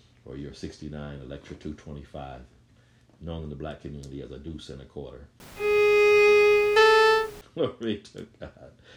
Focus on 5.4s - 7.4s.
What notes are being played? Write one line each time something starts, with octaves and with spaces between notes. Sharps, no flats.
G#4
A4